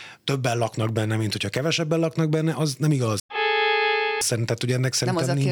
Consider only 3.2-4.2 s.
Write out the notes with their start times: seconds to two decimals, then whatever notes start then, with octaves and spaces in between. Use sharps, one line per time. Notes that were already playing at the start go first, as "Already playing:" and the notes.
3.32 G#4 A4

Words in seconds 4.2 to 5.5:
Szerinted, hogy ennek szerintem Nem az a nincs...